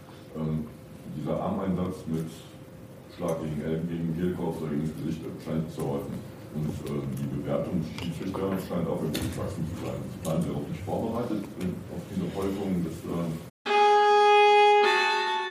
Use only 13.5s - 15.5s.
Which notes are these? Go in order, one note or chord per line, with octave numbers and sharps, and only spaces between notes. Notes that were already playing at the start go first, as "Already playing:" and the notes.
G#4
F#4 A5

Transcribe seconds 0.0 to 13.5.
Ähm, dieser Armeinsatz mit Schlag gegen Elben, gegen Kehlkopf oder gegen das Gesicht scheint zu häufen. Und äh, die Bewertung Schiedsrichter scheint auch wirklich wachsen zu sein. Sie waren darauf nicht vorbereitet, äh, auf diese Häufung, dass, äh,